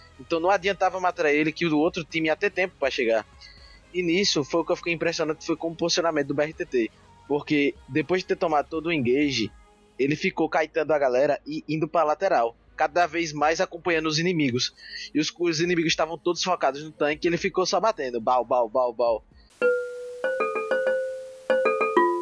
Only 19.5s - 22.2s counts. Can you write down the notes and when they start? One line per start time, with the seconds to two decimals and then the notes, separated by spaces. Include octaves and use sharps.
19.62 B4
20.24 C5
20.40 A4
20.55 A4
20.71 C5
20.87 C5
21.50 C5
21.65 A4
21.81 A4
21.97 F4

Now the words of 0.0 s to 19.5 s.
Então não adiantava matar ele, que o outro time ia ter tempo para chegar. E nisso foi o que eu fiquei impressionado, foi com o posicionamento do BRTT. Porque depois de ter tomado todo o engage, ele ficou caetando a galera e indo pra lateral cada vez mais acompanhando os inimigos. E os, os inimigos estavam todos focados no tanque e ele ficou só batendo. Bal, bal, bal, bal.